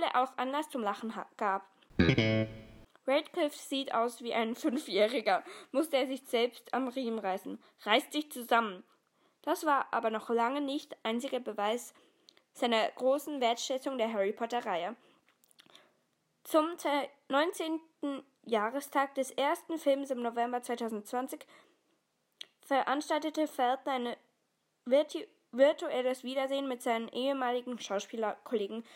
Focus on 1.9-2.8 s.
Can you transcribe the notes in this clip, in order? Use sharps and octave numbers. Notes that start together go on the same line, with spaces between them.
E2
C3
A2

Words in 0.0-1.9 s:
er auch Anlass zum Lachen gab.